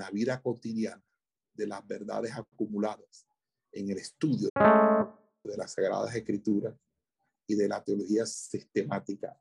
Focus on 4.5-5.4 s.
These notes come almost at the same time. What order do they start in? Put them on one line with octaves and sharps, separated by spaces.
C#4 G#3 A3